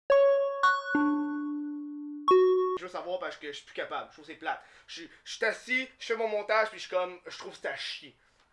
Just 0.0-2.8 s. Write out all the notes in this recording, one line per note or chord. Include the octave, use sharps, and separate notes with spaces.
C#5 C#6
C#6 F#6
D4
F#4 C#6